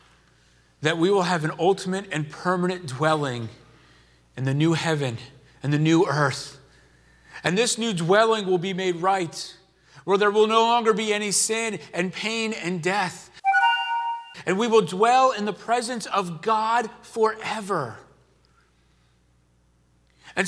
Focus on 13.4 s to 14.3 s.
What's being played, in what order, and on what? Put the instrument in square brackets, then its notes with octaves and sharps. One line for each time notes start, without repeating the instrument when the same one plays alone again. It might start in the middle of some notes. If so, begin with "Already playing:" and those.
[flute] G5
F#6
A#5